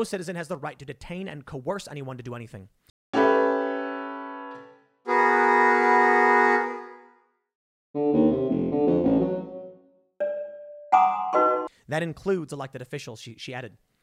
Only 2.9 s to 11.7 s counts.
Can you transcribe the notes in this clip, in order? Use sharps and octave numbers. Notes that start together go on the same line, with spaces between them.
C#4 G4 A4 B4 E5
B3 F#4 G#4 A#4 B4
D3
D#2
C3
F1
D3
F2
A1
F#3
D5
F#5 G#5 A#5 C6 D6 D#6
D#4 F#4 B4 D#5 C6 C#6